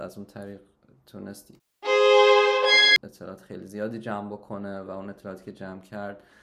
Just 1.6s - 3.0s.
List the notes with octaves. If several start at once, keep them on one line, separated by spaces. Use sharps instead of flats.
G#4 C5
G#6 C7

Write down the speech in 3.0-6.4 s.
اطلاعات خیلی زیادی جمع بکنه و اون اطلاعاتی که جمع کرد